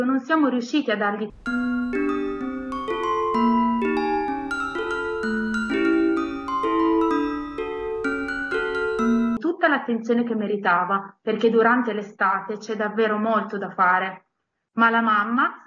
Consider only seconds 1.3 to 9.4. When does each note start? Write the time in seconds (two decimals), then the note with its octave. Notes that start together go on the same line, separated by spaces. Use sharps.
1.46 B3 F6
1.93 D4 G4
2.09 D#6
2.41 C4
2.72 C#6
2.88 F4 A4
3.04 C6
3.34 A#3 B5
3.82 D#4 G4
3.97 G#5
4.28 C#4
4.51 F6
4.60 E6
4.75 F4 A4
4.91 F6
5.23 A3 F#6
5.54 F6
5.70 C#4 E4 G4
5.85 F6
6.17 C#4 D#6
6.48 C6
6.63 E4 A4
6.80 B5
7.01 E6
7.11 D4 D#6
7.58 F#4 A4
8.04 C#4 F6
8.28 F#6
8.51 F#4 A4 F6
8.75 F6
8.99 A#3 E6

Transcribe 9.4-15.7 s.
tutta l'attenzione che meritava, perché durante l'estate c'è davvero molto da fare. Ma la mamma